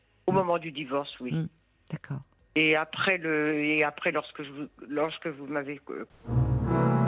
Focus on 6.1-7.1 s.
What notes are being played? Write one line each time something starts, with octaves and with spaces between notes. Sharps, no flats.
C2 G#2 B2 A#3
C3 E3 F#3 G3 A3 A#3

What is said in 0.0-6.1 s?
Au moment du divorce, oui. Mm. D'accord. Et après le et après lorsque je vous lorsque vous m'avez